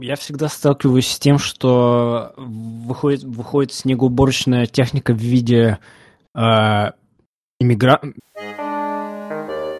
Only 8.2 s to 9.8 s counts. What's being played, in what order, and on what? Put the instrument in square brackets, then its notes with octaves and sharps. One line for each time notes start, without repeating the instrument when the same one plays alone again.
[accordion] G#2 G#4 D#5
[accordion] G#3 [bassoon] D4
[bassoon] D#3
[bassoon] D#2 [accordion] D5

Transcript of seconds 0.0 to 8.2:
Я всегда сталкиваюсь с тем, что выходит, выходит снегоуборочная техника в виде э, иммигра...